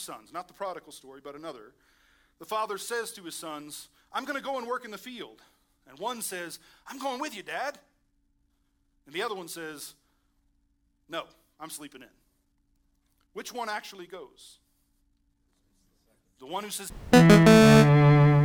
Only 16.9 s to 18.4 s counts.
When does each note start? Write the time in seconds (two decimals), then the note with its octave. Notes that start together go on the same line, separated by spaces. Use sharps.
17.13 E3 B3
17.29 G#3
17.46 A3
17.63 D3